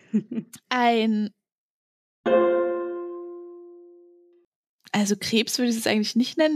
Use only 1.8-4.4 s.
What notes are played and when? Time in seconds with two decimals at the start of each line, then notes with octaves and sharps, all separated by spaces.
2.26 F4 C5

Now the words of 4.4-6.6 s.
Also Krebs würde ich es eigentlich nicht nennen.